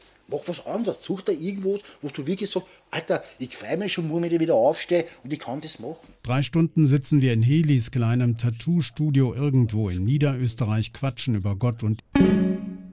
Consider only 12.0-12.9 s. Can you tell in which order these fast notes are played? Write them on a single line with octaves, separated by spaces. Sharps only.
C#4 F#3 G#3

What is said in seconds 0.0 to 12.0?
Mach was anderes. Such da irgendwas, wo du wirklich sagst, Alter, ich freue mich schon nur, wenn ich wieder aufstehe und ich kann das machen. Drei Stunden sitzen wir in Helis kleinem Tattoo-Studio irgendwo in Niederösterreich, quatschen über Gott und